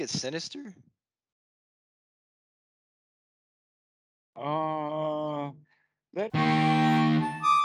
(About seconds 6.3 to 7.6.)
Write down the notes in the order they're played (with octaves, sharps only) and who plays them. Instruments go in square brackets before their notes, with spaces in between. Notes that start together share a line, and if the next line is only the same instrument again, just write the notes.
[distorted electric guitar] D#3 A#3 [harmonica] G5 C#6
[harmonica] A5
D6 D#6